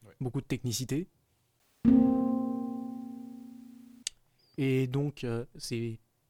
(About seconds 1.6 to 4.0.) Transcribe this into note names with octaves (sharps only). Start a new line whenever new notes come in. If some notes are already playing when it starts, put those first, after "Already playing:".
A#3 C4